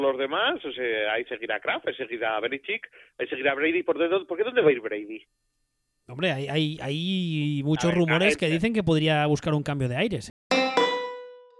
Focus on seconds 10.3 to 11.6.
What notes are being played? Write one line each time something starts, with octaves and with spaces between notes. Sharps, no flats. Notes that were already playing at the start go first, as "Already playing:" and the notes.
C4
B4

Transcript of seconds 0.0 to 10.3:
los demás, o sea, ahí seguirá Kraft, ahí seguirá Belichick, ahí seguirá Brady. ¿Por, dónde- ¿por qué dónde va a ir Brady? Hombre, hay, hay, hay muchos ver, rumores que dicen que podría buscar un cambio de aires,